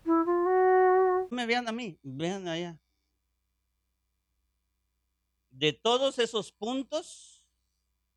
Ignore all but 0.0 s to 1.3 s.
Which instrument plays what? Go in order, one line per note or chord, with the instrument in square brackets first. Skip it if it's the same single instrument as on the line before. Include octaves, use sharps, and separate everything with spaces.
[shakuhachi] E4
F4
F#4